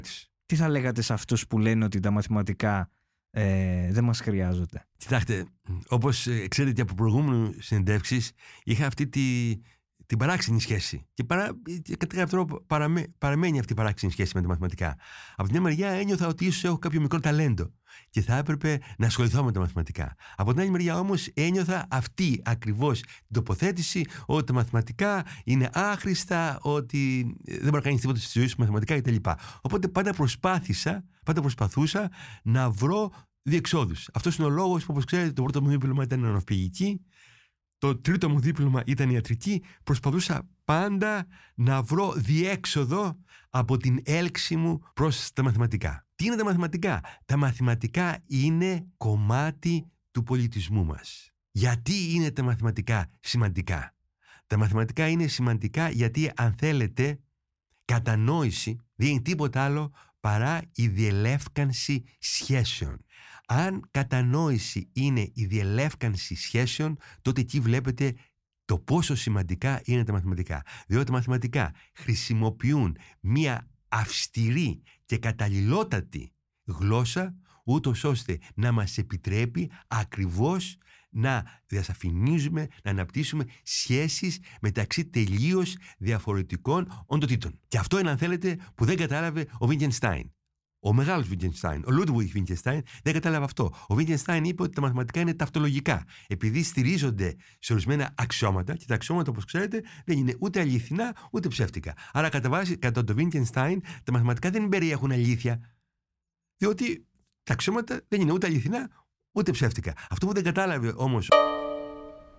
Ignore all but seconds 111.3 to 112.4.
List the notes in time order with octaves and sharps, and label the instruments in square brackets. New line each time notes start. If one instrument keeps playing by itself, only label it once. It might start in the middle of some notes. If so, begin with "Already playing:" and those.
[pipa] D3 D5 D#5